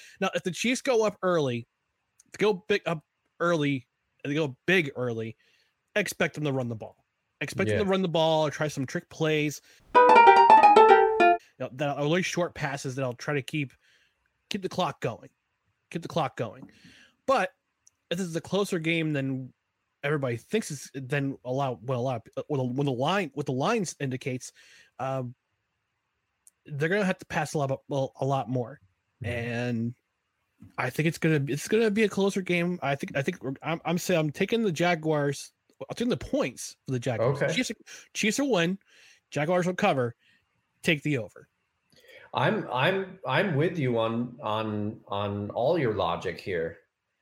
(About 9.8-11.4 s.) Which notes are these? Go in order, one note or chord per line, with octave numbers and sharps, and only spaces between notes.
D#4 B4 B5
A5
A#4 A#5
G4 A#4
A#5
A5
D#4
G#5
A4 A5
G4 A#4
F4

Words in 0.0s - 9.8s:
Now, if the Chiefs go up early, go big up early, and they go big early, expect them to run the ball. Expect yeah. them to run the ball or try some trick plays